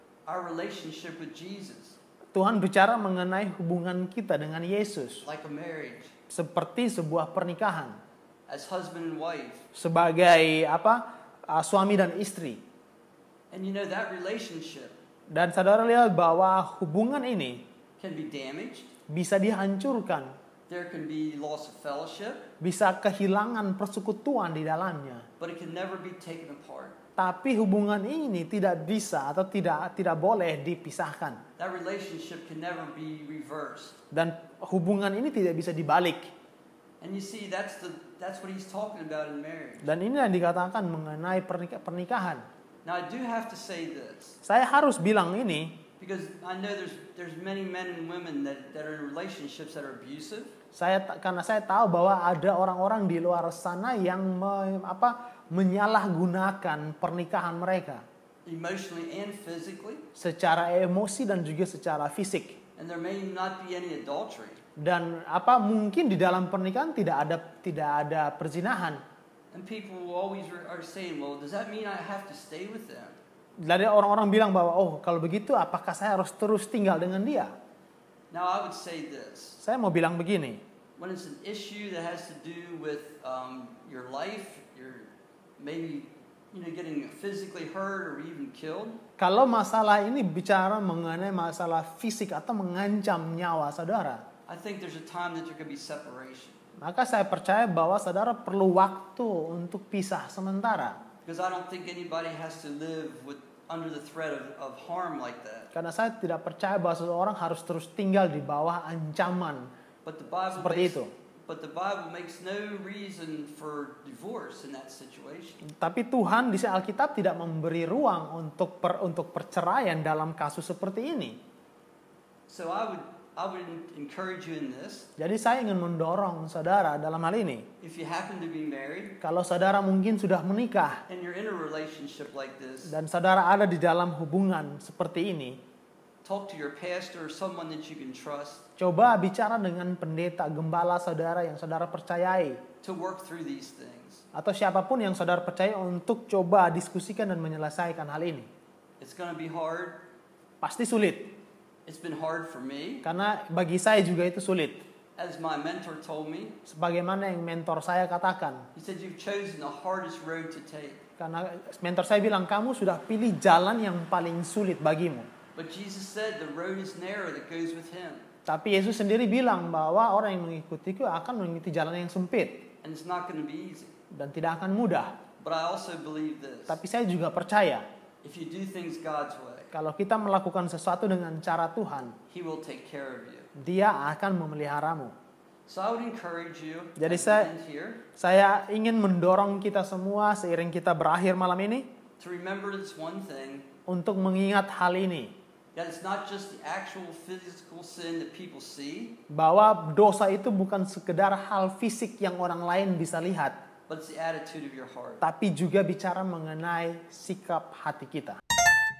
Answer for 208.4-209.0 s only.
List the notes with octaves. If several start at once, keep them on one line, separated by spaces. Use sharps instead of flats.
A#5
F5
A5